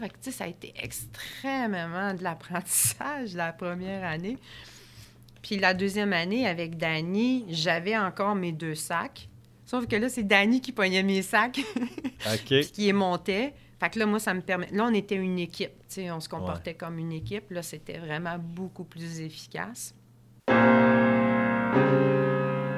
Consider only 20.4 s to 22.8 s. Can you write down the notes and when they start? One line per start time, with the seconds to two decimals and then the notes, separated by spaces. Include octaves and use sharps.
20.48 C2 A#2 G3 C4
21.73 C#3 G3 C4